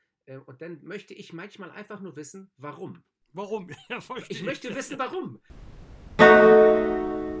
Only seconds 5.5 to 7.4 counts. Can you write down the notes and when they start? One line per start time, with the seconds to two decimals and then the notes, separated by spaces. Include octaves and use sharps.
6.19 A3 D#4 F#4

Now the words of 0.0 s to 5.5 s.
äh, und dann möchte ich manchmal einfach nur wissen, warum. Warum? Ja, ich möchte wissen, warum.